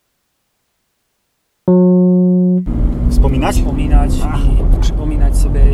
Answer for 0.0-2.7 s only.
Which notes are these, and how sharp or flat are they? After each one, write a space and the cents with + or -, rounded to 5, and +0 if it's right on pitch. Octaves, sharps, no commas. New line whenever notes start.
F#3 -35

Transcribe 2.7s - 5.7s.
Wspominać? wspominać i przypominać sobie